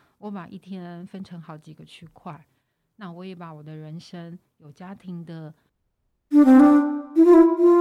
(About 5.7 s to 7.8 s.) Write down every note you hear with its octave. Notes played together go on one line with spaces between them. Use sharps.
D4
C4
D4
E4
F4
E4
F4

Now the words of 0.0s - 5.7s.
我把一天分成好几个区块。那我也把我的人生，有家庭的，